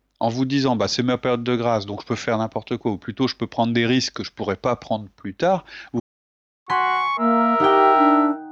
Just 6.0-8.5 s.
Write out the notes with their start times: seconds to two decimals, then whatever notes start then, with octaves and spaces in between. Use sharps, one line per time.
6.70 F#4 G#5 C6 C#6 B6
7.19 A#3 A#4 E5
7.60 D#4 G4 F#5 G5
7.97 D4